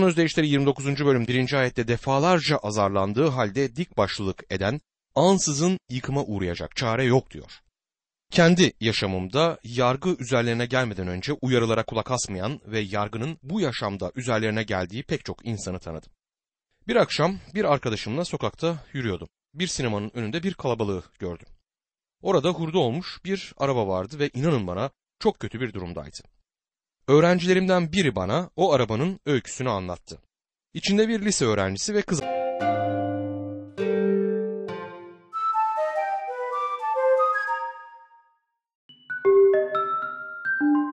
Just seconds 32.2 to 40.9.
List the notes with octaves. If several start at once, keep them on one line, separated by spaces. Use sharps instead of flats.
C4 F4
G#2 D4 F5
G3 A4 A#4
F3
E6
A5
D#5
G5
B4
D6
A5
C5
D#6
G#6
A#5
F#7
F#6
G4
D#5
E6
F6
G6
D4
C6